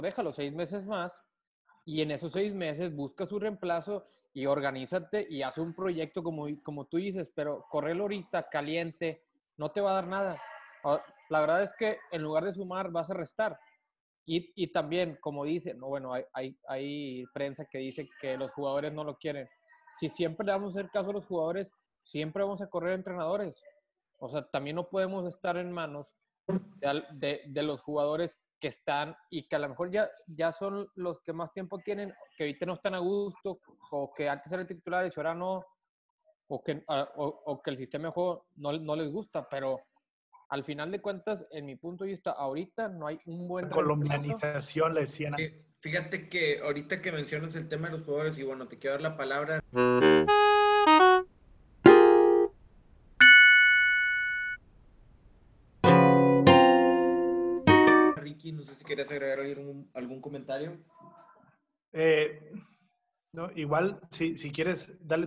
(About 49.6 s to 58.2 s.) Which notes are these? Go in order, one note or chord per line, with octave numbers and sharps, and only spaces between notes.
B2
D#2
G#4
D#4
F#4
F4 G4 G#4 A#4
F#6 A6 C#7 F#7
C#3 F3 F#4 B4
C4 F4 A#5
D#4 F#4
D5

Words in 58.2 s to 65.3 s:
Ricky, no sé si querías agregar algún, algún comentario. Eh, no, igual, si, si quieres, dale